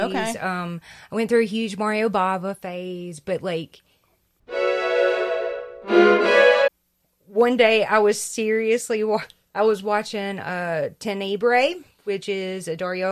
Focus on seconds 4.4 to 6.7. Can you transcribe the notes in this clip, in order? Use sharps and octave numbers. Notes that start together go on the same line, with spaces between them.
F#4 A4 B4 C#5 E5
G3 G#3 F4 B4
B4 C#5 D5 E5 G#5 B5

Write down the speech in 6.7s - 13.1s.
one day I was seriously, wa- I was watching uh Tenebrae, which is a Dario